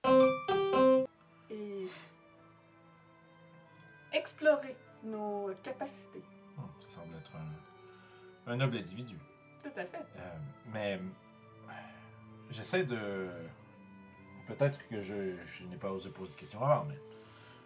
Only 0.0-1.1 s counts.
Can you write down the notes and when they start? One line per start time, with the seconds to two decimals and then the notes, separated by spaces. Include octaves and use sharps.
0.04 C4
0.20 D6
0.49 G4
0.73 C4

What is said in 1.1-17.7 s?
et explorer nos capacités. Hmm, ça semble être un, un noble individu. Tout à fait. Euh, mais euh, j'essaie de. Peut-être que je, je n'ai pas osé poser de question avant, mais